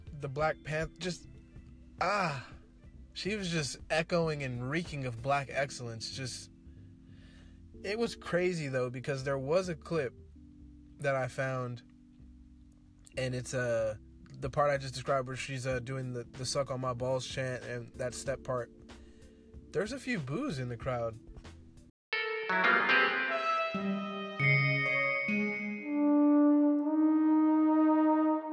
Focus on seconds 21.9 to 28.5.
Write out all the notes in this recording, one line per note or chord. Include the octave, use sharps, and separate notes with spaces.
A4 A#4
F#3 E4
G3 G#3 A#3 B3 F4
C4 G4 G#4 B4
E5
G3 D#5
C#3 C7 C#7
C#5
G#3 D#7
D4
D#4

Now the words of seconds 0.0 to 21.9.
the Black Panther just ah she was just echoing and reeking of black excellence just it was crazy though because there was a clip that I found and it's uh the part I just described where she's uh doing the, the suck on my balls chant and that step part. There's a few boos in the crowd.